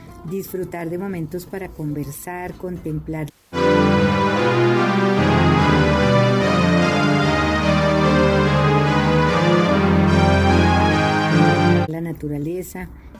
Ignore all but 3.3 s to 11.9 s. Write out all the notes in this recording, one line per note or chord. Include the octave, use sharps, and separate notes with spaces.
F2 D3 G3 B4
G#2 G3
B2 G#3 F4
B2 G3 G4
F2 C3 D#3 G#3 G#4
D#2 D3 G3 B4
B2 G3 D5
F2 D3 F3 D#5
G2 D3 G#3 F5
D#2 D#3 G#3 D#5
D#2 D#3 G3 D5
D#2 D3 G3 C5
D#2 D3 G#3 G#4
D#2 D#3 G#3 B4
G#2 F3 G#3 D5
F2 D#3 G3
F2 C3 G3 G5
F2 D#3 G#3 G#5
G#2 D#3 G#3 G5
G2 D3 F3 G5